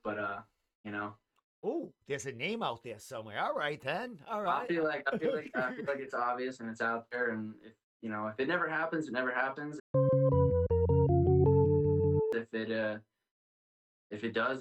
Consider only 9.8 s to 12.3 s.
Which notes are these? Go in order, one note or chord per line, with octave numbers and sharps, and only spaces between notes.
C#3 C5
C#3
F2 B4
F2
F2 A#4
C#3 A#4
F2 F4
C#3 F#4
F#2 A4
D3
F#2
D3